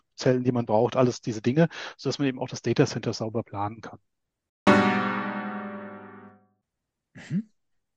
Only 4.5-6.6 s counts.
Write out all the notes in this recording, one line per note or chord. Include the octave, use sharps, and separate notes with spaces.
G#2 B2 G3 D4 F#4